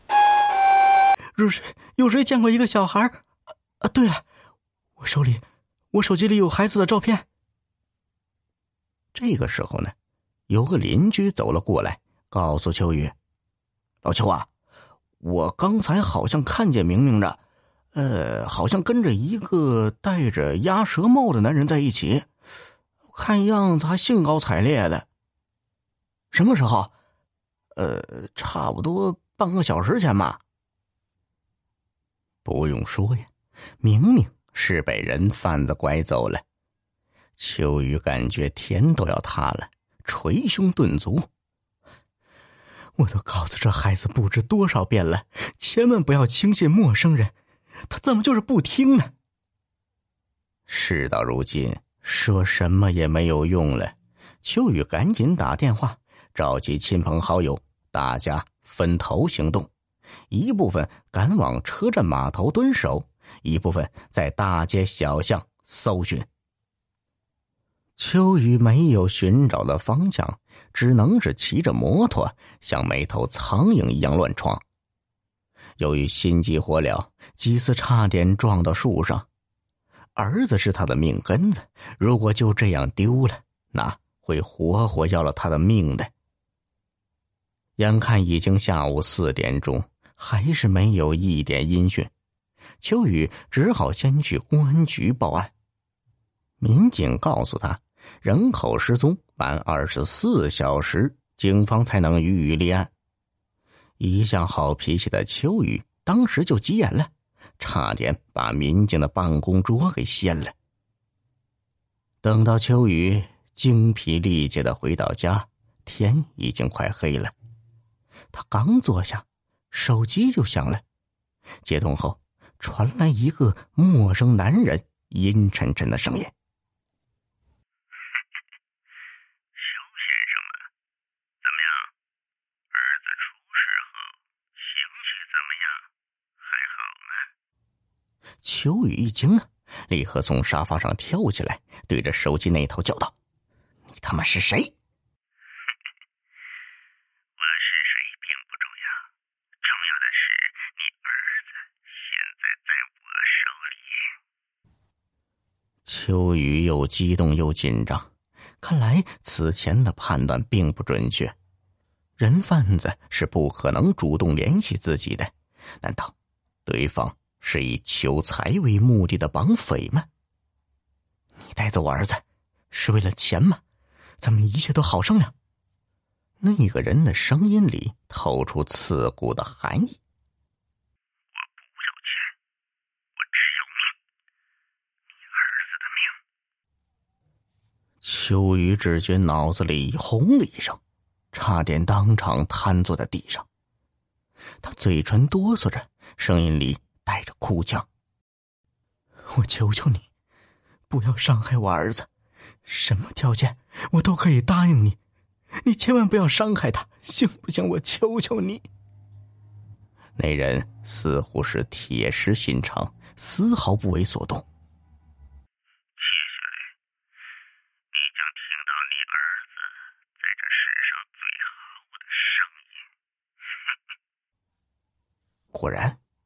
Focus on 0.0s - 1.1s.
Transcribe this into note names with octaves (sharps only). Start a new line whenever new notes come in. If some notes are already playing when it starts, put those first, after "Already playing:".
G#5
G5